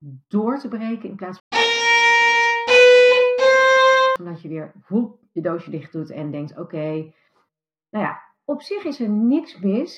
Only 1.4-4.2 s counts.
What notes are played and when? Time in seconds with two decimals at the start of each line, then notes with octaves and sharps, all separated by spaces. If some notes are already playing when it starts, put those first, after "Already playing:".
1.53 A#4
2.68 B4
3.39 C5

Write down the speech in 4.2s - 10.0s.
van dat je weer je doosje dicht doet en denkt: oké, nou ja, op zich is er niks mis.